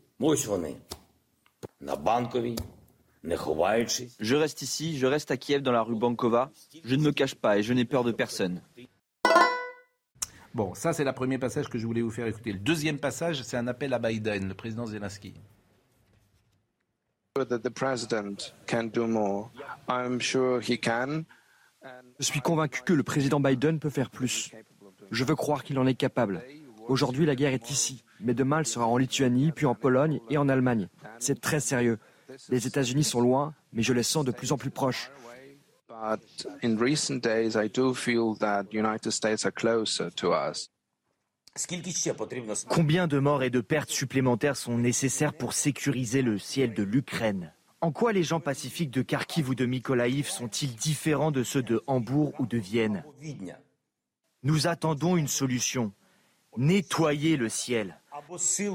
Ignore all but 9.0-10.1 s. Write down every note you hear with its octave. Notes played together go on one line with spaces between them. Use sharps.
B4
E5
F4
B4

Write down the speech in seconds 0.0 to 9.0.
Ось вони. Je reste ici, je reste à Kiev dans la rue Bankova. Je ne me cache pas et je n'ai peur de personne.